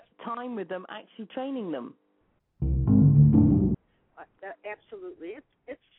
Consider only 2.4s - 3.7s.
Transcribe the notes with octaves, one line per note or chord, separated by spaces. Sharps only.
C2
G#1 G#2 C4
D3
D2
F1 F#2 A2 D4
B1 F#2 B2 G3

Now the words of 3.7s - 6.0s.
Uh, absolutely, it's it's